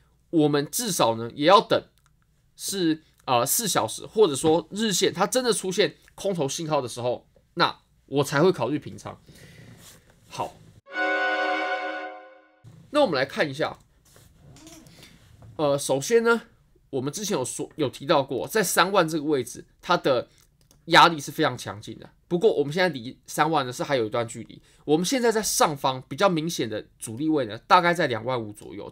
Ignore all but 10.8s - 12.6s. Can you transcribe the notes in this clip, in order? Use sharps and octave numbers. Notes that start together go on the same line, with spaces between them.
D#4 G4 C5 C#5 F5 F#5